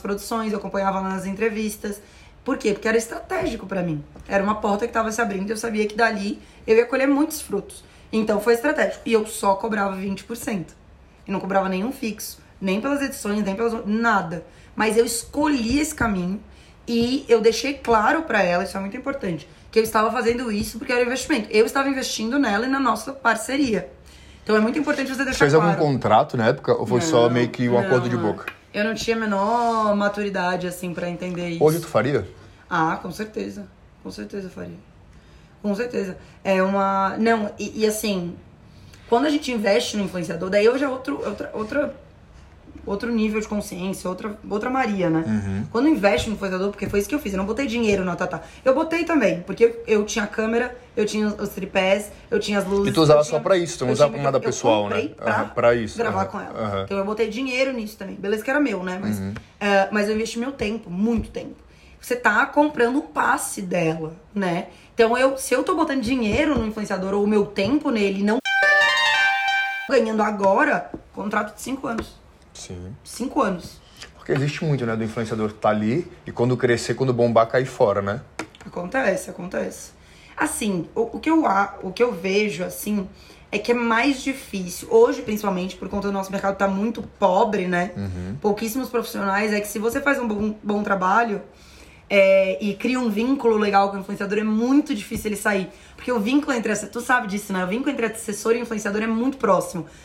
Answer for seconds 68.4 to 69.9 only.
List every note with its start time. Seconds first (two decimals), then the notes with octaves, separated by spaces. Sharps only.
68.45 G5
68.62 D5
68.81 A#5
68.89 C6
68.97 A#5
69.05 A5
69.14 G5
69.48 G5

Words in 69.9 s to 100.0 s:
ganhando agora, contrato de cinco anos. Sim. Cinco anos. Porque existe muito, né, do influenciador tá ali e quando crescer, quando bombar, cair fora, né? Acontece, acontece. Assim, o, o que eu, o que eu vejo, assim, é que é mais difícil. Hoje, principalmente, por conta do nosso mercado tá muito pobre, né? Pouquíssimos profissionais. É que se você faz um bom, bom trabalho é, e cria um vínculo legal com o influenciador, é muito difícil ele sair. Porque o vínculo entre... Tu sabe disso, né? O vínculo entre assessor e influenciador é muito próximo.